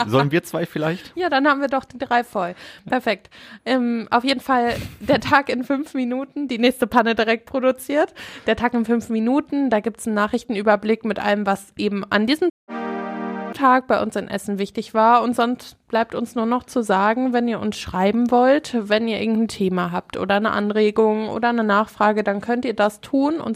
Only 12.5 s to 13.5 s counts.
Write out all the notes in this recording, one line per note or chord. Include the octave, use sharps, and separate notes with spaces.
G3 A#3 D#4 G4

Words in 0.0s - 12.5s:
Sollen wir zwei vielleicht? Ja, dann haben wir doch die drei voll. Perfekt. Ähm, auf jeden Fall der Tag in fünf Minuten, die nächste Panne direkt produziert. Der Tag in fünf Minuten, da gibt's einen Nachrichtenüberblick mit allem, was eben an diesem